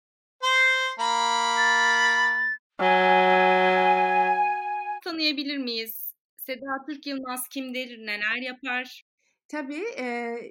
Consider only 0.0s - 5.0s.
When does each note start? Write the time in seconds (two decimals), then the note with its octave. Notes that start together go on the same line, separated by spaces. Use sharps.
0.43 C5 C6
1.00 A#3 B5
1.57 A6
2.80 F#3 G#5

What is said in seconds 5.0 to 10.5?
tanıyabilir miyiz? Seda Türk Yılmaz kimdir, neler yapar? Tabii, e,